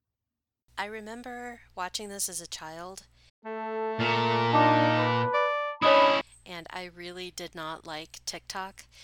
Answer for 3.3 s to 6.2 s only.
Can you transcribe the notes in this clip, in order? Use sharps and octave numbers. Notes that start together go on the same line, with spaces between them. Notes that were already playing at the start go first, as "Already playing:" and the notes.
A3 A4
A#2 A#4
D4 D#4 A5 D6
B4
D5
C#4 D4 E4 C#5 D#5 B5 D#6